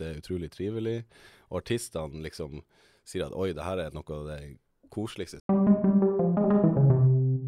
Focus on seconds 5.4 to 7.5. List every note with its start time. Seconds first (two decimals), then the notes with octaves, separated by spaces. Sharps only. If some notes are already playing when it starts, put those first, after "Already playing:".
5.49 G3
5.67 G#3
5.84 G3
6.02 G3
6.19 F3
6.37 G#3
6.44 G3
6.50 G#3
6.64 E3
6.77 C#3
6.90 C3